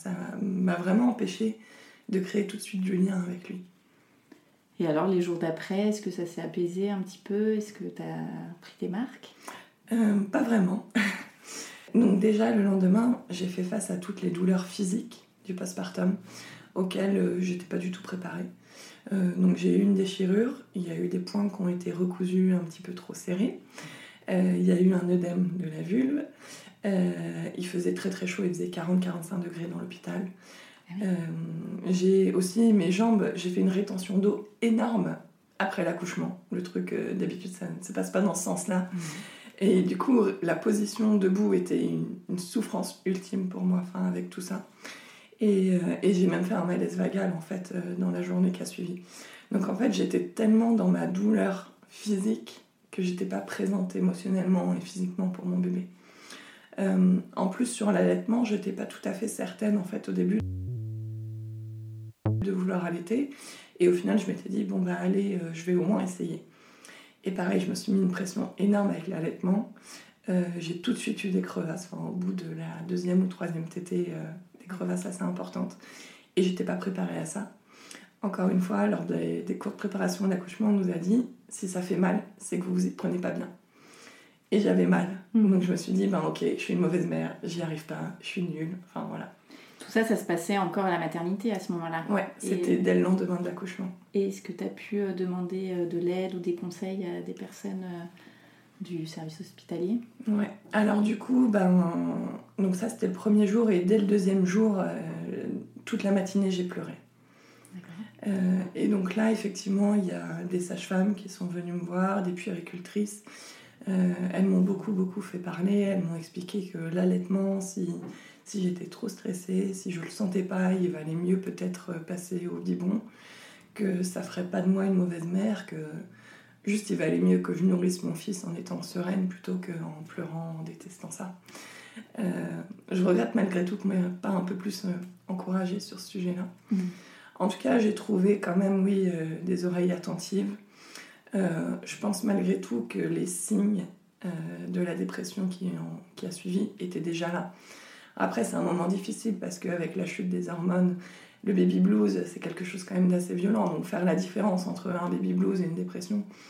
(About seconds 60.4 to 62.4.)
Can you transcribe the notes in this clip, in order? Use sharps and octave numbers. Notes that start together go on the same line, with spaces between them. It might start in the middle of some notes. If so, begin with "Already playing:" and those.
Already playing: F#2
B2
A2
A2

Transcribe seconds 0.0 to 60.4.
m'a vraiment empêché de créer tout de suite du lien avec lui. Et alors, les jours d'après, est-ce que ça s'est apaisé un petit peu? Est-ce que tu as pris tes marques? Euh, Pas vraiment. Donc déjà, le lendemain, j'ai fait face à toutes les douleurs physiques du postpartum auxquelles euh, j'étais pas du tout préparée. Euh, donc j'ai eu une déchirure, il y a eu des points qui ont été recousus un petit peu trop serrés, il y a eu un œdème de la vulve, il faisait très très chaud, il faisait 40-45 degrés dans l'hôpital. Ah euh, j'ai aussi mes jambes, j'ai fait une rétention d'eau énorme après l'accouchement. Le truc, euh, d'habitude, ça ne se passe pas dans ce sens-là. Mhm. Et du coup, la position debout était une, souffrance ultime pour moi, enfin, avec tout ça. Et, euh, et j'ai même fait un malaise vagal, en fait, dans la journée qui a suivi. Donc, en fait, j'étais tellement dans ma douleur physique que j'étais pas présente émotionnellement et physiquement pour mon bébé. Euh, en plus, sur l'allaitement, j'étais pas tout à fait certaine en fait au début